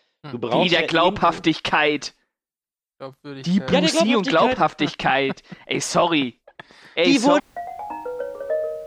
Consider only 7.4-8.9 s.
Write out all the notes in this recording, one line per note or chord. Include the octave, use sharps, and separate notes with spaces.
F5
F#5
G#5
D#4 A#5
B4
B4 C#5
G#4
C#5
A#4 D#5
A#4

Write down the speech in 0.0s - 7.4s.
Du Wie brauchst der ja Glaubhaftigkeit. Die Ja, der Blue Sea und Glaubhaftigkeit. Ey, sorry. Ey, Die sorry.